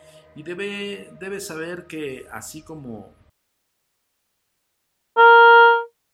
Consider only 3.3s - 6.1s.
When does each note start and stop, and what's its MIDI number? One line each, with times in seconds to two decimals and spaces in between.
5.17 5.79 70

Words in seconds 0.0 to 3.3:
Y debe, debe saber que así como